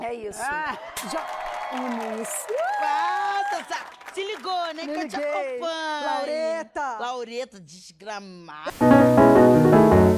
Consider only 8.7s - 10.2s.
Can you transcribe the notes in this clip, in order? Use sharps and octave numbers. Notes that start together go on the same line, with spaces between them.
B2 D#4
C#4
B2 D#4
G#3 C#4 E4
B2 D#4 F#4
D#3
F#4
A3 E4 G#4
F#2 D#4 F#4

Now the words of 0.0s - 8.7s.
É isso. Ah. Já amo isso. Se ligou, né? Me que eu te acompanho. Laureta. Laureta, desgramada.